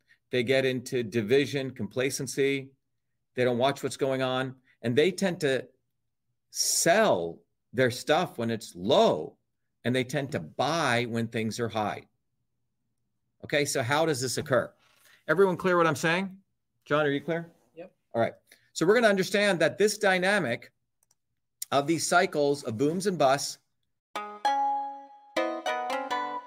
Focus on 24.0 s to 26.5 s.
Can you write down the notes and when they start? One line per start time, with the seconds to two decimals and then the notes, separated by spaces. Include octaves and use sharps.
24.15 G#3
24.45 C#4 G#5
25.36 B3 E4 C5 D#5
25.66 B3 A#4 D#5 F#5
25.90 C4 C#4
26.10 D3 B3 B4